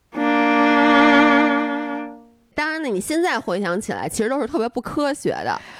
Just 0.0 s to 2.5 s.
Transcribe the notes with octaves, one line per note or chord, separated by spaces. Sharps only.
A#3 D4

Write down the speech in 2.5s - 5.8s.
当然呢，你现在回想起来，其实都是特别不科学的。